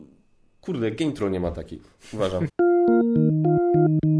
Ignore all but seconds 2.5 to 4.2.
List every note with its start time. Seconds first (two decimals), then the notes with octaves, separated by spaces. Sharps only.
2.59 F4
2.88 A#3
3.16 D#3
3.45 F4
3.74 D#3
4.03 D#3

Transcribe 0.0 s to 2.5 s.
Kurde, GameTro nie ma takiej, uważam.